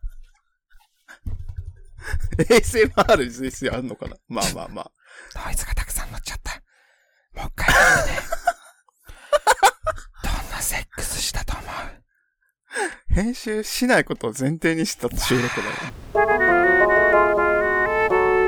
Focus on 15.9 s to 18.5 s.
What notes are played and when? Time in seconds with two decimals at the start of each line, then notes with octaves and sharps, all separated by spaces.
16.15 A3 G#4
16.27 B3 G#4
16.39 F#4
16.48 F3 F4
16.64 F#3 F#4
16.80 G#3
16.88 F#4
16.96 A3
17.13 G#3 F4
17.37 G#3 F4
17.61 F#4
17.86 A4
18.10 F#3 A4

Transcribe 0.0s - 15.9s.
ASMR ですよ、あんのかな？まあまあまあ。ノイズがたくさん乗っちゃった。もう一回やるね。どんなセックスしたと思う？編集しないことを前提にした収録だよ